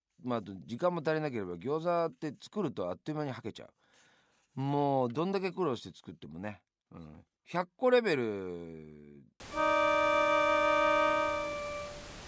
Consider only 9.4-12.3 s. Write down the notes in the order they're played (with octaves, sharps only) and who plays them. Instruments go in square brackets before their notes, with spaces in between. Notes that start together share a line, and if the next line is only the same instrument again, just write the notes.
[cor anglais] D#4 [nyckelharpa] D5